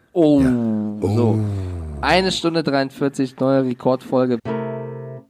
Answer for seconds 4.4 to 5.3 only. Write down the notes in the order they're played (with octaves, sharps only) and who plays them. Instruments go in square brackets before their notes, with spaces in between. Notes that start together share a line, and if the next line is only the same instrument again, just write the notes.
[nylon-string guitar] C3 A3 E4 A#4